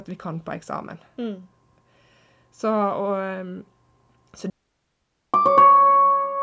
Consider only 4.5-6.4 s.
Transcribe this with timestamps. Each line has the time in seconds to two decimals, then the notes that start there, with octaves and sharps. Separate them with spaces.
5.34 D6
5.46 C#5
5.58 C#5